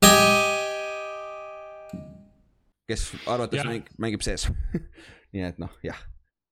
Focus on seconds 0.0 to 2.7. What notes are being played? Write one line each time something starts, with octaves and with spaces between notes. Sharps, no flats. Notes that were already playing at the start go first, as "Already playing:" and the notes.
G4 D#5 G#5